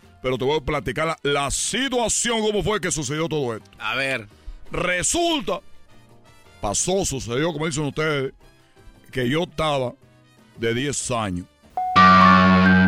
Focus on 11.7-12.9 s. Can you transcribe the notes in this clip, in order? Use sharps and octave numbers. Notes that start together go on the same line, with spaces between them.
F#5
F#2 D6
C#6 A6
G6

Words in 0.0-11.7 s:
Pero te voy a platicar la, la situación, cómo fue que sucedió todo esto. A ver. Resulta, pasó, sucedió, como dicen ustedes, que yo estaba de 10 años.